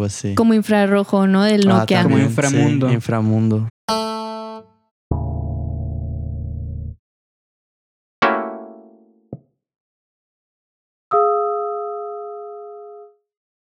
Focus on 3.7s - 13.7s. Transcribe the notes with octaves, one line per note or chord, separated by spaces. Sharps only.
A3
D#1 D#2 A2 C#3
A3 A#3 C#4 E4 F#4 G4
G#4 F5 D#6 E6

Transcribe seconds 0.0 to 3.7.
así. como infrarrojo, ¿no? Del Ah, Nokia. Como también, inframundo. sí, inframundo.